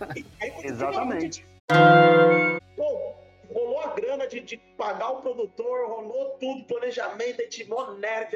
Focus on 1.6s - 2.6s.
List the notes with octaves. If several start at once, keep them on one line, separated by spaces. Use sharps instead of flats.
D#3 F3 B4 F5
C#7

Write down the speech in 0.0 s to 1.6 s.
Exatamente.